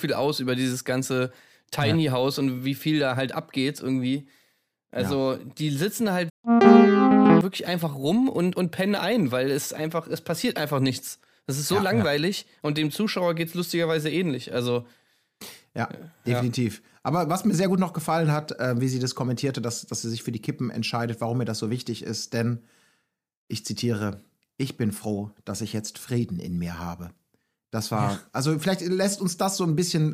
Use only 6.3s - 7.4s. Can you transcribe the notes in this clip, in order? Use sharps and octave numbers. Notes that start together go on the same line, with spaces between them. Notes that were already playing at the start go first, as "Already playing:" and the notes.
A#3
G#3 A#3 G4
C4
G#3
E3 G#3